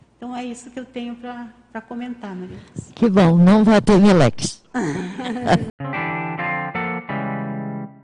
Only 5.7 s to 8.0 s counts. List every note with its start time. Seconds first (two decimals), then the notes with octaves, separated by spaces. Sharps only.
5.80 C#3 C4
5.93 D3 E3 C#4 D4 G4
6.38 D3 F3 C4 F4
6.75 F3 A#3 A4 F#5
7.09 C#3 E3 G3 G#3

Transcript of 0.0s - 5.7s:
Então é isso que eu tenho para comentar, Maria. Que bom, não vai ter Milex.